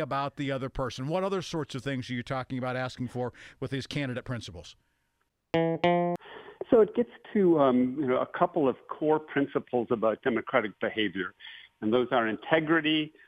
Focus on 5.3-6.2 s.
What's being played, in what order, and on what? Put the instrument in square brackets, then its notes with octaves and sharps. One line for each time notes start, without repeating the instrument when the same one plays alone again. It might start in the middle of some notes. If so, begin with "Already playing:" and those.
[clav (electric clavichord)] E3
F3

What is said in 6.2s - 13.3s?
So it gets to um, you know a couple of core principles about democratic behavior, and those are integrity,